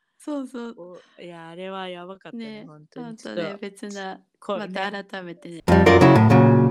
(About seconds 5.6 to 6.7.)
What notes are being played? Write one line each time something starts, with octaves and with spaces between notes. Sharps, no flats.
F2 G3
F#2 F4 A#4 D5
C#3 F#3 E4
A2
A#2 C#3 F#3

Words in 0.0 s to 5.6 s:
そうそう。おいやあれはやばかったねね本当本にちょっと当ね別なこうね。また改めてね。